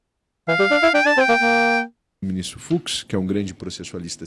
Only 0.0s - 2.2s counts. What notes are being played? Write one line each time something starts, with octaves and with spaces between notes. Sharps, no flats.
E3 F5
G3
D4
E4
D4 G5
D4 A5
C4
G5
A#3
A#3